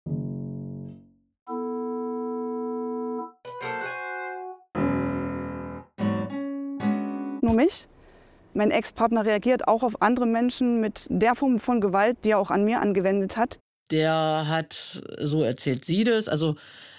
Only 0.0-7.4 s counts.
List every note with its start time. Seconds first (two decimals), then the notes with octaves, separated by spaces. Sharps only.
0.06 F#1
1.48 B3 E4 A4
3.45 B4
3.61 F#3 A#3 A4 C5
3.81 F#4 F#5 G#5
4.75 E1 F#2
5.98 E2 G#2 F#3 A#3 F#4 D5
6.30 C#4
6.80 G#3 B3 C#4 D4 F#4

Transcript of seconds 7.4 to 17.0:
nur mich. Mein Ex-Partner reagiert auch auf andere Menschen mit der Form von Gewalt, die er auch an mir angewendet hat. Der hat, so erzählt sie das, also